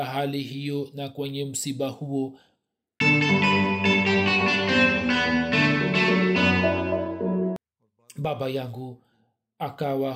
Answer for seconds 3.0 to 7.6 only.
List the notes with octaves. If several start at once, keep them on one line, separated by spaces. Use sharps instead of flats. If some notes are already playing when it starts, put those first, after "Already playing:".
D3 A4
A4
G2
B4
G2
G2 A4
G4
G2
F#4
G2
D4
E2 C4
E2
B3
E2
D3 A3
F#3
A3
F#3
F#2 B3
E4
E4
F#3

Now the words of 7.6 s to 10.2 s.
baba yangu akawa